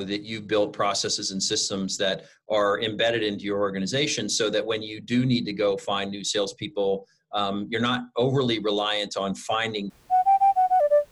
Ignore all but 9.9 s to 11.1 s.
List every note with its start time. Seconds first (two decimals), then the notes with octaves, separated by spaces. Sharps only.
10.11 F#5
10.26 G5
10.40 G5
10.56 F#5
10.70 F#5
10.80 D5
10.90 D5